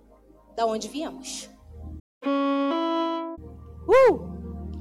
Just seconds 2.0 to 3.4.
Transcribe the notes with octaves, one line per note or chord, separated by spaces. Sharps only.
C#4
E4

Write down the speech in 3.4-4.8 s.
Uh!